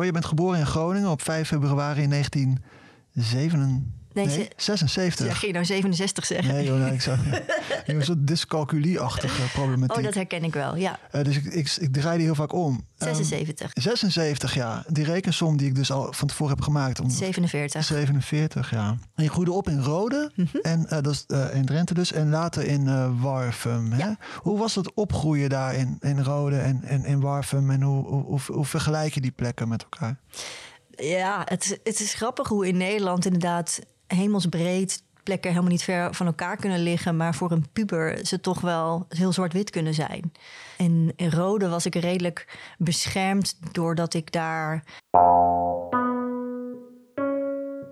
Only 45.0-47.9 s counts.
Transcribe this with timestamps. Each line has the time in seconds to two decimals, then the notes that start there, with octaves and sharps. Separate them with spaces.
45.14 F2
45.93 B3
47.18 C#4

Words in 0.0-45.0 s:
Je bent geboren in Groningen op 5 februari 19 7, nee, 76. Ja, ging je nou 67 zeggen? Nee, joh, nee, ik zou een soort dyscalculie-achtige problematiek. Oh, dat herken ik wel, ja. Uh, dus ik, ik, ik draai die heel vaak om. 76. Um, 76, ja. Die rekensom die ik dus al van tevoren heb gemaakt. Om 47. 47, ja. En je groeide op in Rode, mm -hmm. en, uh, dat is, uh, in Drenthe dus, en later in Warfum. Hè? Hoe was het opgroeien daar in, in Rode en, en in Warfum? En hoe, hoe, hoe, hoe vergelijk je die plekken met elkaar? Ja, het, het is grappig hoe in Nederland inderdaad hemelsbreed plekken helemaal niet ver van elkaar kunnen liggen, maar voor een puber ze toch wel heel zwart-wit kunnen zijn. En in Rode was ik redelijk beschermd doordat ik daar